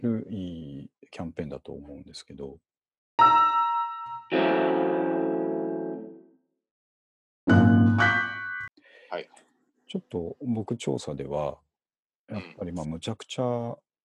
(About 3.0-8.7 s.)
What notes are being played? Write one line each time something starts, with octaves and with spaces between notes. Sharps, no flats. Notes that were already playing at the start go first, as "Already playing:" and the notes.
A#5 E6
E3 F#3 A3 C4 C#4
G#1 F#2 A#2 F#6
C#6 D6 F#6 G6 B6